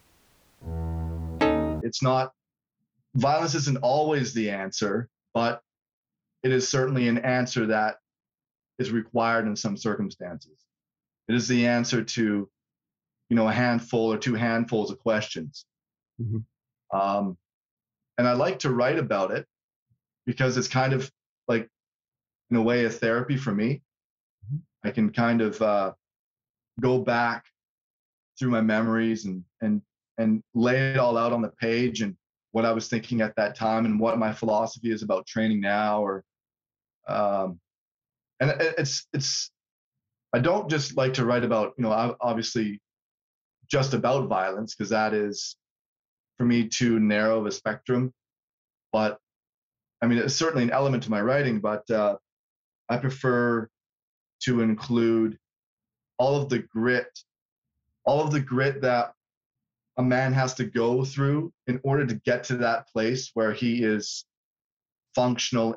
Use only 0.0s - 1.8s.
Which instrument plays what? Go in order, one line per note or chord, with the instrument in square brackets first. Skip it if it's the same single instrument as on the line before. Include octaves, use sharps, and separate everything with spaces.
[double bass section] E2
[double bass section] D#2 [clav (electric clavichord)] C#4 A4 [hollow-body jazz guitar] D#4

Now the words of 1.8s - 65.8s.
it's not violence isn't always the answer but it is certainly an answer that is required in some circumstances it is the answer to you know a handful or two handfuls of questions Mhm. um, and I like to write about it because it's kind of like in a way a therapy for me. Mm-hmm. I can kind of uh, go back through my memories and and and lay it all out on the page and what I was thinking at that time and what my philosophy is about training now or um and it's it's I don't just like to write about you know obviously just about violence because that is for me too narrow of a spectrum. But I mean it's certainly an element to my writing but uh, I prefer to include all of the grit all of the grit that a man has to go through in order to get to that place where he is functional